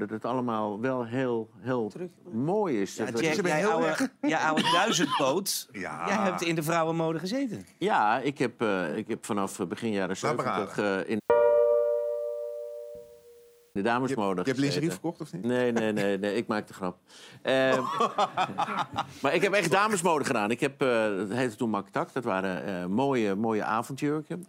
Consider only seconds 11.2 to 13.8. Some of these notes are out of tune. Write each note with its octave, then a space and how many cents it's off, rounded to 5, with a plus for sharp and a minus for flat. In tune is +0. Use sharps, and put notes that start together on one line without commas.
A#4 +30 D5 +5